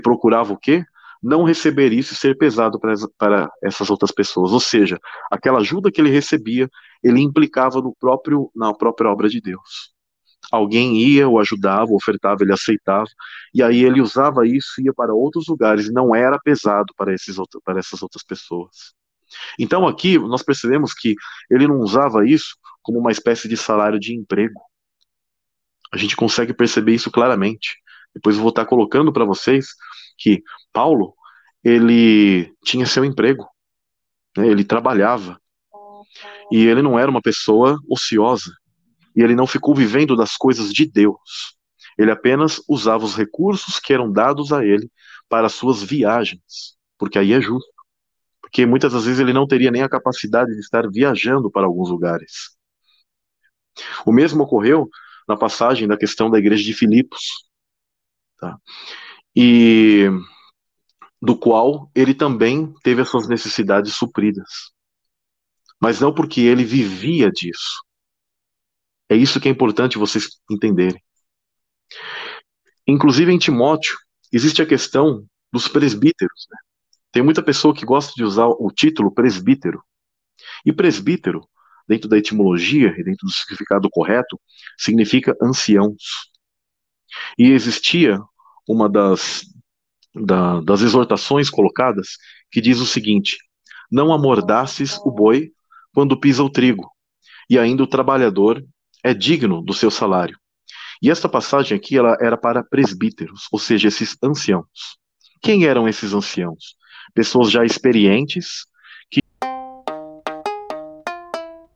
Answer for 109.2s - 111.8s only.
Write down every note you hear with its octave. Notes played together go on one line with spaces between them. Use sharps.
C4
D#3
D#3
G#4
D#3
F4
E4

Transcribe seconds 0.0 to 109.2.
procurava o quê? Não receber isso e ser pesado para essas outras pessoas. Ou seja, aquela ajuda que ele recebia, ele implicava no próprio, na própria obra de Deus. Alguém ia, o ajudava, ofertava, ele aceitava, e aí ele usava isso e ia para outros lugares, e não era pesado para, esses, para essas outras pessoas. Então aqui nós percebemos que ele não usava isso como uma espécie de salário de emprego. A gente consegue perceber isso claramente. Depois eu vou estar colocando para vocês que Paulo, ele tinha seu emprego, né, ele trabalhava, e ele não era uma pessoa ociosa, e ele não ficou vivendo das coisas de Deus. Ele apenas usava os recursos que eram dados a ele para suas viagens, porque aí é justo. Porque muitas das vezes ele não teria nem a capacidade de estar viajando para alguns lugares. O mesmo ocorreu na passagem da questão da igreja de Filipos, tá? e do qual ele também teve as suas necessidades supridas. Mas não porque ele vivia disso, é isso que é importante vocês entenderem. Inclusive em Timóteo, existe a questão dos presbíteros. Né? Tem muita pessoa que gosta de usar o título presbítero. E presbítero, dentro da etimologia e dentro do significado correto, significa anciãos. E existia uma das, da, das exortações colocadas que diz o seguinte: Não amordaces o boi quando pisa o trigo, e ainda o trabalhador é digno do seu salário. E esta passagem aqui ela era para presbíteros, ou seja, esses anciãos. Quem eram esses anciãos? Pessoas já experientes, que